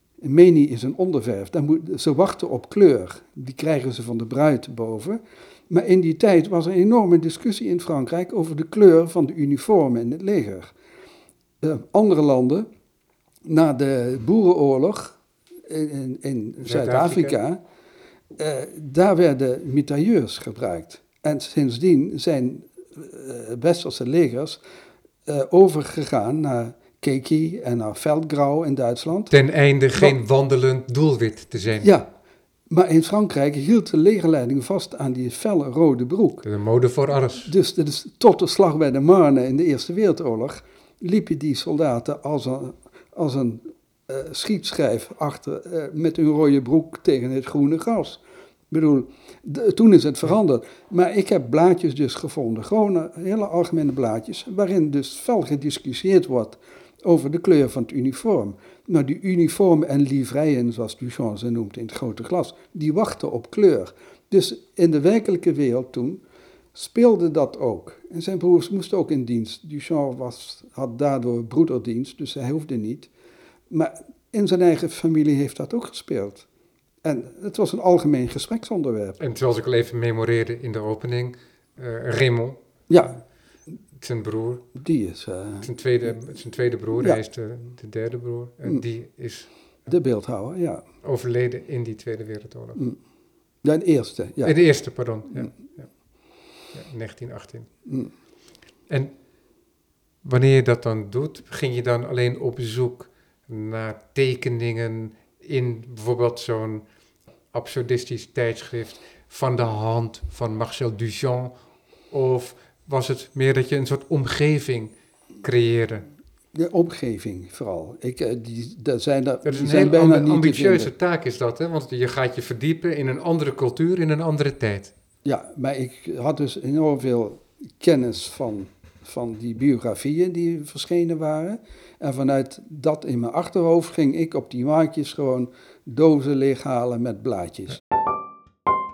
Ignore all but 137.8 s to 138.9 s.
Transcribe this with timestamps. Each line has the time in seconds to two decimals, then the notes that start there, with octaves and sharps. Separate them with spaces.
137.92 A5
138.07 D6
138.67 C6